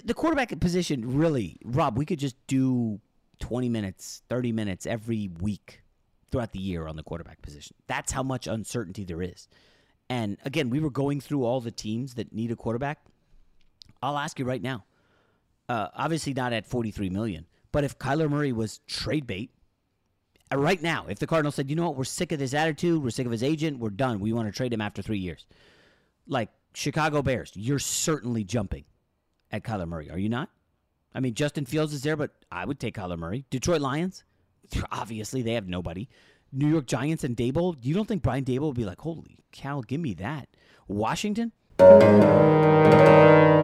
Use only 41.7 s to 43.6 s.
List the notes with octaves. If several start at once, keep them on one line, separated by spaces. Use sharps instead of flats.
F#2
G#3
G#2
G2 D#3
G2
G#2
G2
F#2
G2